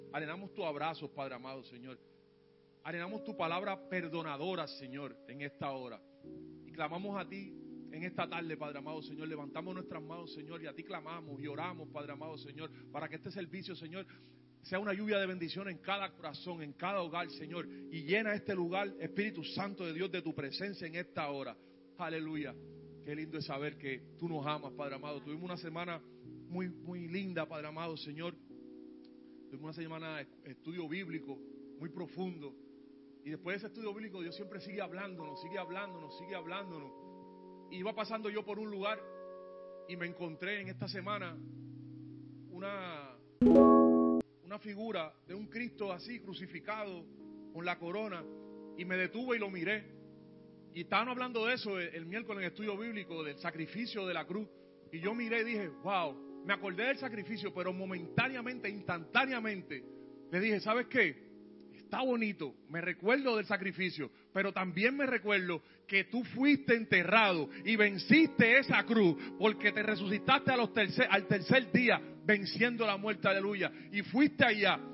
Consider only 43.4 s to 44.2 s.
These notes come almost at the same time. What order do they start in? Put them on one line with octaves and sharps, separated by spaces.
B3 G#4 E4 C#5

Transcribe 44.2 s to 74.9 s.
una figura de un Cristo así crucificado con la corona y me detuve y lo miré. Y estaban hablando de eso el, miércoles en el estudio bíblico, del sacrificio de la cruz. Y yo miré y dije, wow, me acordé del sacrificio, pero momentáneamente, instantáneamente, le dije, ¿sabes qué? Está bonito, me recuerdo del sacrificio, pero también me recuerdo que tú fuiste enterrado y venciste esa cruz porque te resucitaste al tercer día venciendo la muerte, aleluya, y fuiste allá.